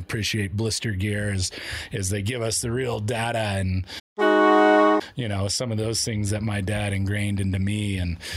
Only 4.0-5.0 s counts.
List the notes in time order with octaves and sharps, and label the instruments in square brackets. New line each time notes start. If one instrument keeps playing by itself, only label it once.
[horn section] G#3 D#4 F#4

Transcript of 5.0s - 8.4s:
you know some of those things that my dad ingrained into me, and